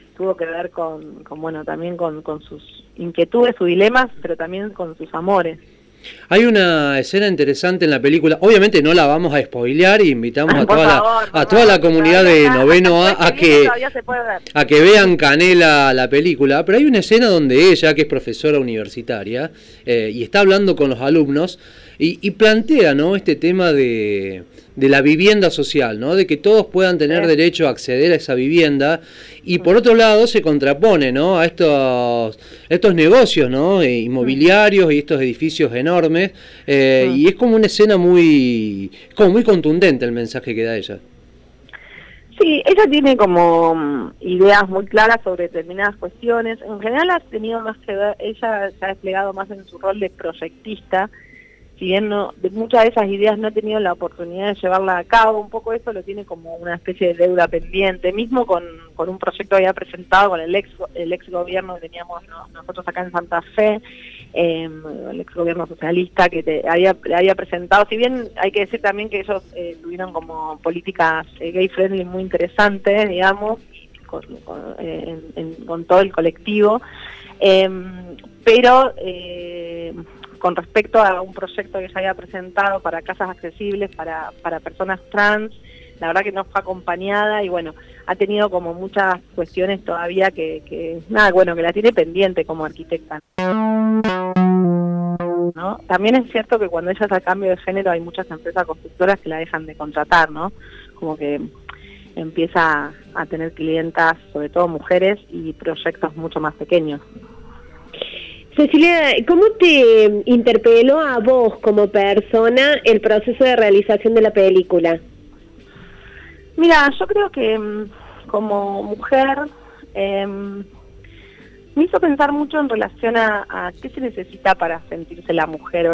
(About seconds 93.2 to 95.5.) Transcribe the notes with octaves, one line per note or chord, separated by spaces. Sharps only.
F#3
A3
A3
F#3
F#3
F3
F3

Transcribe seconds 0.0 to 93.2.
tuvo que ver con, con bueno, también con, con sus inquietudes, sus dilemas, pero también con sus amores. Hay una escena interesante en la película, obviamente no la vamos a spoilear y invitamos a toda, la, a toda la comunidad de noveno A a que, a que vean Canela la película, pero hay una escena donde ella, que es profesora universitaria, eh, y está hablando con los alumnos y, y plantea ¿no? este tema de, de la vivienda social, ¿no? de que todos puedan tener derecho a acceder a esa vivienda y por otro lado se contrapone ¿no? a estos, estos negocios ¿no? Eh, inmobiliarios y estos edificios enormes eh, y es como una escena muy, como muy contundente el mensaje que da ella. Sí, ella tiene como mm, ideas muy claras sobre determinadas cuestiones. En general ha tenido más que ver, ella se ha desplegado más en su rol de proyectista, si bien no, muchas de esas ideas no he tenido la oportunidad de llevarla a cabo, un poco eso lo tiene como una especie de deuda pendiente, mismo con, con un proyecto que había presentado con el ex, el ex gobierno que teníamos nosotros acá en Santa Fe, em, el ex gobierno socialista que te, había presentado, si bien hay que decir también que ellos eh, tuvieron como políticas eh, gay friendly muy interesantes, digamos, con, con, eh, con todo el colectivo, em, pero con respecto a un proyecto que se había presentado para casas accesibles para, para personas trans, la verdad que no fue acompañada y bueno, ha tenido como muchas cuestiones todavía que, nada, bueno, que la tiene pendiente como arquitecta,